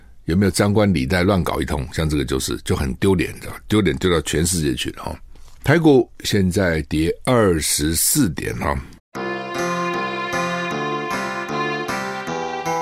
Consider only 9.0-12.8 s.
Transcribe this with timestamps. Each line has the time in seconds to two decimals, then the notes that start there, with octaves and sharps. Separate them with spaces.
9.15 C2 F4
9.55 C3 F3
9.94 C2
10.33 C3 F3
10.71 D2
11.11 C3 G3
11.49 D2 F4
11.88 C3 G3 G4
12.27 E2
12.66 E3